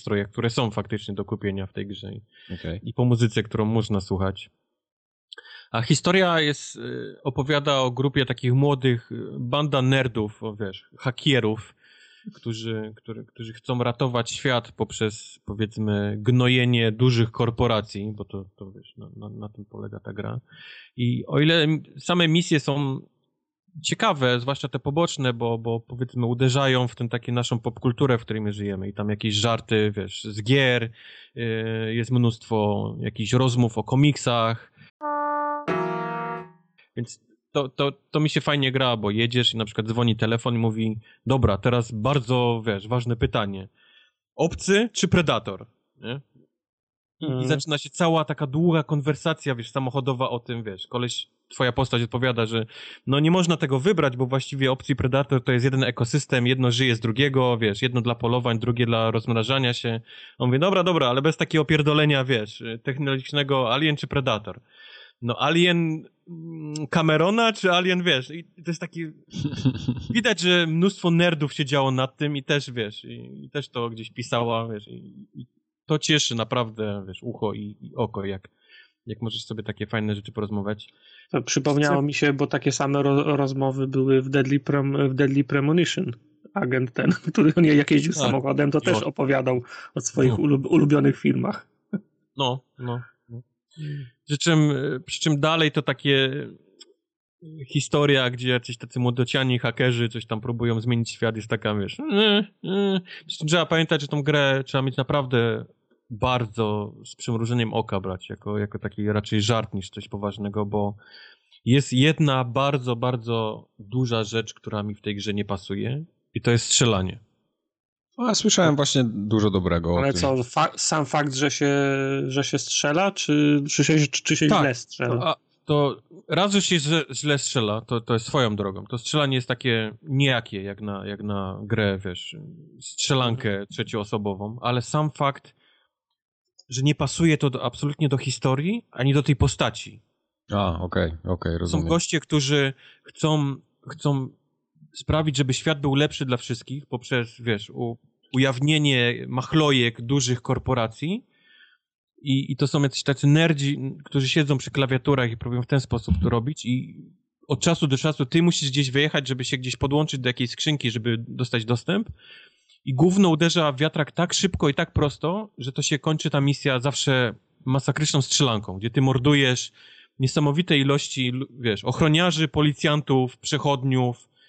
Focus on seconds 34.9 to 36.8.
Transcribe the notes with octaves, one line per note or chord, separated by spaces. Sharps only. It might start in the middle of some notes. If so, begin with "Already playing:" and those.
D4
E3 F#3 A#3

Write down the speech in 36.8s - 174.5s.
więc to, to, to mi się fajnie gra, bo jedziesz i na przykład dzwoni telefon i mówi, dobra, teraz bardzo, wiesz, ważne pytanie. Obcy czy predator? Nie? I. I, zaczyna się cała taka długa konwersacja, wiesz, samochodowa o tym, wiesz, koleś, twoja postać odpowiada, że no nie można tego wybrać, bo właściwie opcji predator to jest jeden ekosystem, jedno żyje z drugiego, wiesz, jedno dla polowań, drugie dla rozmnażania się. On mówi, dobra, dobra, ale bez takiego opierdolenia, wiesz, technologicznego alien czy predator no Alien mm, Camerona, czy Alien, wiesz, i to jest taki, widać, że mnóstwo nerdów siedziało nad tym i też, wiesz, i, i też to gdzieś pisała, wiesz, i, i, to cieszy naprawdę, wiesz, ucho i, i, oko, jak, jak możesz sobie takie fajne rzeczy porozmawiać. To przypomniało mi się, bo takie same ro rozmowy były w Deadly, Prem w Deadly Premonition. Agent ten, który nie jak jeździł tak. samochodem, to też opowiadał o swoich no. ulub ulubionych filmach. No, no. Przy czym, przy czym dalej to takie historia, gdzie jacyś tacy młodociani hakerzy coś tam próbują zmienić świat, jest taka, wiesz. Przy czym trzeba pamiętać, że tą grę trzeba mieć naprawdę bardzo z przymrużeniem oka brać, jako, jako taki raczej żart niż coś poważnego, bo jest jedna bardzo, bardzo duża rzecz, która mi w tej grze nie pasuje i to jest strzelanie. A, słyszałem właśnie dużo dobrego. Ale co, fa sam fakt, że się, że się strzela, czy, czy się, czy się tak, źle strzela? To, a, to raz, że się źle strzela, to, to jest swoją drogą. To strzelanie jest takie niejakie, jak na, jak na grę, wiesz, strzelankę trzecioosobową, ale sam fakt, że nie pasuje to do, absolutnie do historii, ani do tej postaci. A, okej, okay, okej, okay, rozumiem. Są goście, którzy chcą, chcą sprawić, żeby świat był lepszy dla wszystkich poprzez, wiesz, u, ujawnienie machlojek dużych korporacji. I, i to są jacyś tacy nerdzi, którzy siedzą przy klawiaturach i próbują w ten sposób to robić. I od czasu do czasu ty musisz gdzieś wyjechać, żeby się gdzieś podłączyć do jakiejś skrzynki, żeby dostać dostęp. I gówno uderza w wiatrak tak szybko i tak prosto, że to się kończy ta misja zawsze masakryczną strzelanką, gdzie ty mordujesz niesamowite ilości, wiesz, ochroniarzy, policjantów, przechodniów,